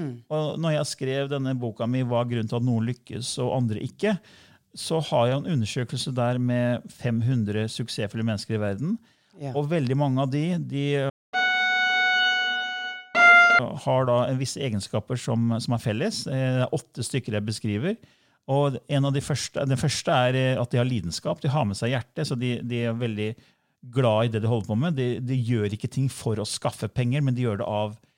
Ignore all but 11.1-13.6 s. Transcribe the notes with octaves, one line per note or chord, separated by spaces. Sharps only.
F#5
F5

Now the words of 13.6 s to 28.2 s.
har da visse egenskaper som, som er felles. Eh, Det er åtte stykker jeg beskriver. Og en av de første, Den første er eh, at de har lidenskap. De har med seg hjertet, så de, de er veldig glad i det de holder på med. De, de gjør ikke ting for å skaffe penger, men de gjør det av